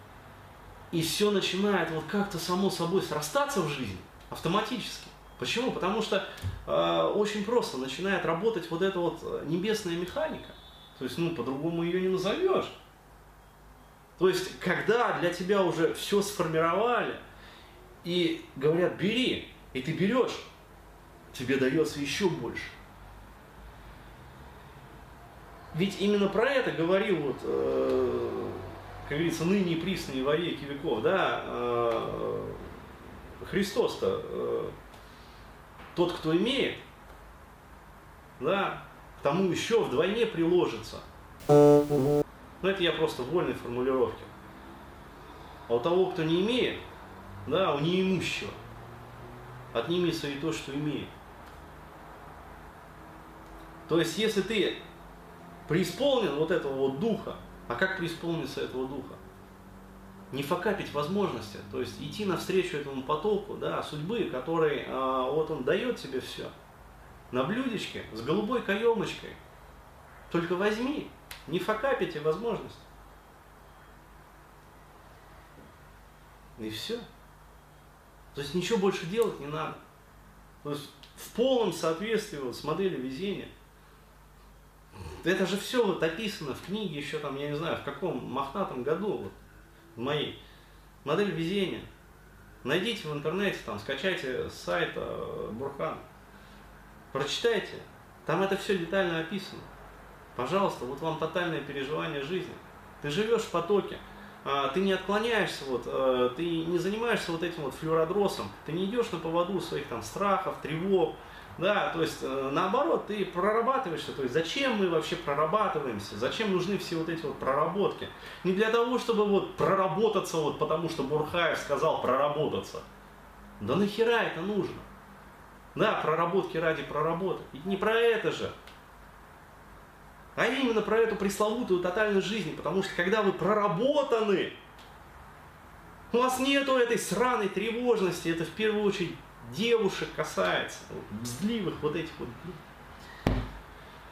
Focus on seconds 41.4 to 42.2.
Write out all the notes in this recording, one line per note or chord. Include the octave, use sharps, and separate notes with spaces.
D3
D3
C3
D3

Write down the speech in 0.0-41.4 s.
и все начинает вот как-то само собой срастаться в жизни автоматически. Почему? Потому что э, очень просто начинает работать вот эта вот э, небесная механика. То есть, ну, по-другому ее не назовешь. То есть, когда для тебя уже все сформировали, и говорят, бери, и ты берешь, тебе дается еще больше. Ведь именно про это говорил вот, э, как говорится, ныне и присные во веки веков, да, э, Христос-то, э, тот, кто имеет, да, к тому еще вдвойне приложится.